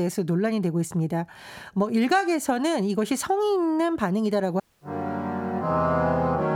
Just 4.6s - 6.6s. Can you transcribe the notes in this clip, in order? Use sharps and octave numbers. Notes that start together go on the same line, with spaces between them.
F#2 D3 G3 A#3
E2 C3 E3 G#3 C4
D#3 F#3 A3 C#4